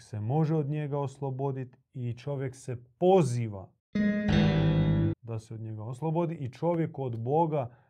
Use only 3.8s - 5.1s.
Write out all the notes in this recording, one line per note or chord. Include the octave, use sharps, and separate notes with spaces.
G#3
G#1 G2 D3 E3